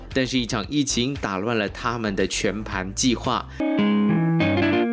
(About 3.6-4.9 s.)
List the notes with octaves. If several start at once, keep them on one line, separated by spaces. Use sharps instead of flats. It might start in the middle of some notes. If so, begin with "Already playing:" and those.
Already playing: C#4 D#4
G#3
E3
G2 C#4 D#4
F4
D4 E4
A#3 F4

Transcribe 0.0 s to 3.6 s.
但是，一场疫情打乱了他们的全盘计划。